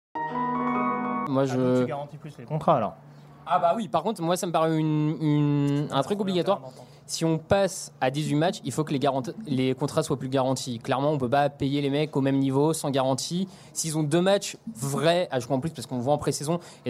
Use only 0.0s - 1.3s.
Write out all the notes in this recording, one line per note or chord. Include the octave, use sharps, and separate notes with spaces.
D#3 A#5
B3
B5
B3
C#6
B3
C#6
G#3 D#6
B3
B3 C#6